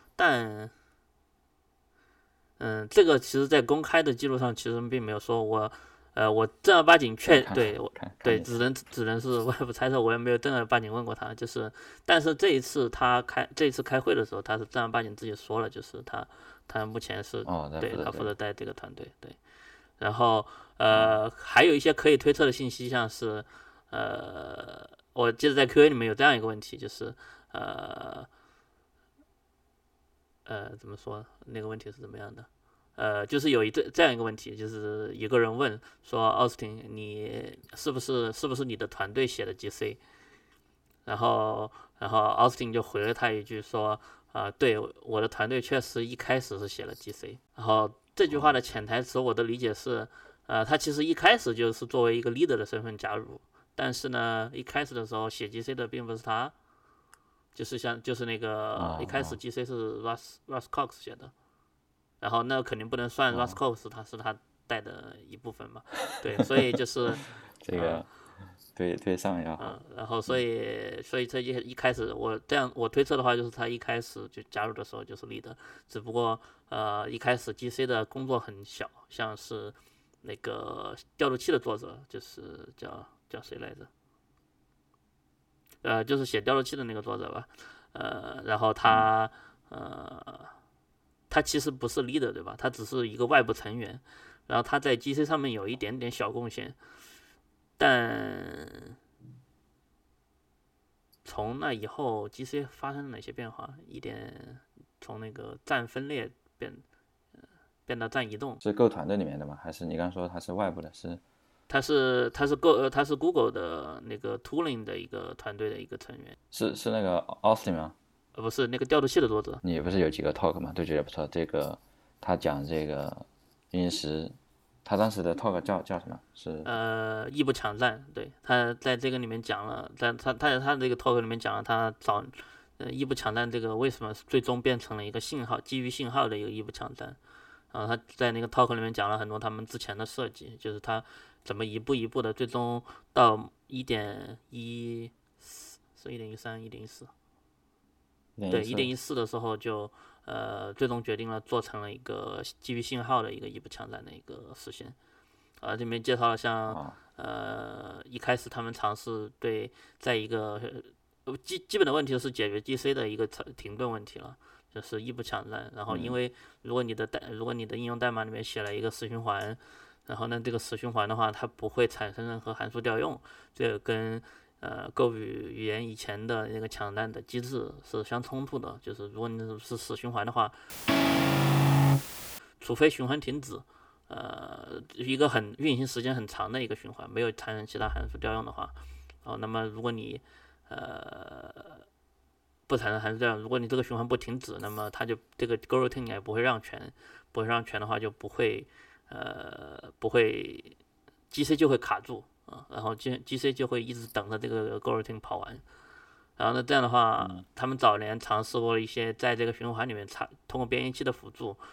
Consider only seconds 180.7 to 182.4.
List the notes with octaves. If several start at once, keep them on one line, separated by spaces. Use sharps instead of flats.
C#3 E4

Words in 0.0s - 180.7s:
但，嗯，这个其实在公开的记录上其实并没有说我，呃，我正儿八经确对我对，只能只能是我也不猜测，我也没有正儿八经问过他，就是，但是这一次他开这一次开会的时候，他是正儿八经自己说了，就是他他目前是哦，对他负责带这个团队，对。然后呃，还有一些可以推测的信息，像是 呃，我记得在 Q&A 里面有这样一个问题，就是 呃呃，怎么说？那个问题是怎么样的？呃，就是有一这这样一个问题，就是有个人问说，奥斯汀，你是不是是不是你的团队写的 GC？然后然后奥斯汀就回了他一句说，啊、对，我的团队确实一开始是写了 GC。然后这句话的潜台词，我的理解是，呃，他其实一开始就是作为一个 leader 的身份加入，但是呢，一开始的时候写 GC 的并不是他，就是像就是那个一开始 GC 是 Russ Russ Cox 写的，然后那肯定不能算 r a s c o s 他是他 带的一部分嘛，对，所以就是这个。对对上呀，嗯，然后所以所以这一一开始我这样我推测的话，就是他一开始就加入的时候就是 leader，只不过呃一开始 GC 的工作很小，像是 那个调度器的作者就是叫叫谁来着？呃，就是写调度器的那个作者吧，呃，然后他呃 他其实不是 leader 对吧？他只是一个外部成员，然后他在 GC 上面有一点点小贡献。但 从那以后，GC 发生了哪些变化？一点从那个站分裂变，变到站移动。是 Go 团队里面的吗？还是你刚说他是外部的？是？他是他是 Go 呃他是 Google 的那个 Tooling 的一个团队的一个成员。是是那个 Austin 吗？呃不是那个调度器的作者。你不是有几个 talk 吗？都觉得不错。这个他讲这个运时。他当时的 talk 叫叫什么？是呃，异步抢占。对他在这个里面讲了，在他他在他这个 talk 里面讲了，他找 呃异步抢占这个为什么最终变成了一个信号基于信号的一个异步抢占。然后他在那个 talk 里面讲了很多他们之前的设计，就是他 怎么一步一步的，最终到一点一四是一点一三一点一四，对一点一四的时候就。呃，最终决定了做成了一个基于信号的一个异步抢占的一个实现。啊，这边介绍了像呃一开始他们尝试对在一个 基基本的问题是解决 GC 的一个停顿问题了，就是异步抢占。然后因为如果你的代如果你的应用代码里面写了一个死循环，然后呢这个死循环的话它不会产生任何函数调用，这跟 呃，Go 语言以前的那个抢占的机制是相冲突的，就是如果你是死循环的话，